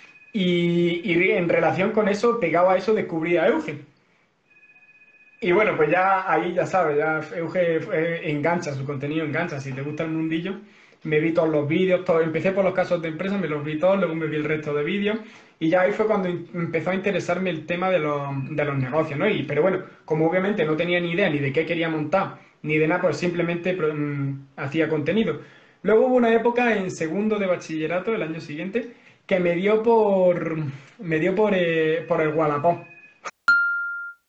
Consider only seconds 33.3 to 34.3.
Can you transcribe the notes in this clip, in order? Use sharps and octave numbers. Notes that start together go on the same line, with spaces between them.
F6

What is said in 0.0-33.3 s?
Y, y en relación con eso, pegado a eso, descubrí a Eugen. Y bueno, pues ya ahí ya sabes, ya Euge eh, engancha, su contenido engancha. Si te gusta el mundillo, me vi todos los vídeos, todo, empecé por los casos de empresa, me los vi todos, luego me vi el resto de vídeos. Y ya ahí fue cuando empezó a interesarme el tema de los, de los negocios, ¿no? Y, pero bueno, como obviamente no tenía ni idea ni de qué quería montar, ni de nada, pues simplemente pro- mm, hacía contenido. Luego hubo una época en segundo de bachillerato, el año siguiente, que me dio por, me dio por, eh, por el Wallapop.